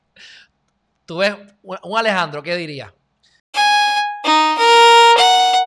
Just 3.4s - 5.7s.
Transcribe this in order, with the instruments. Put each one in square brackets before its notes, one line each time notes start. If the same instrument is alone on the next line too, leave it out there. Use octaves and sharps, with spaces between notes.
[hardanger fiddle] G#5
D#4
A#4
F#5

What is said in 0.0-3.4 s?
Tú ves un Alejandro, ¿qué diría?